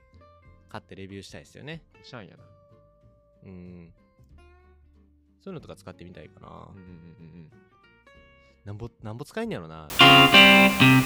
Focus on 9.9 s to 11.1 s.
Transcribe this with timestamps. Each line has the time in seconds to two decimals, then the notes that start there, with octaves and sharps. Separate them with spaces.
10.01 C#3 C4 F4
10.34 G3 C4
10.81 C3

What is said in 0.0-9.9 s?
う、買ってレビューしたいですよね。シャンやな。うん。そういうのとか使ってみたいかな。うんうんうんなんぼ、なんぼ使えんねやろな。